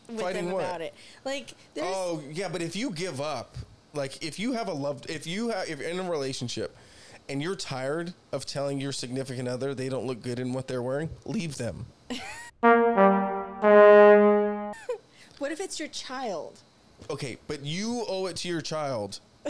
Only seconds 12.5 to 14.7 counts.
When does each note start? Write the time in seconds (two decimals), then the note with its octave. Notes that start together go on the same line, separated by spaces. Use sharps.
12.63 A#3
12.97 G3
13.63 G#3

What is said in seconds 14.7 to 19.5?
what if it's your child? Okay, but you owe it to your child,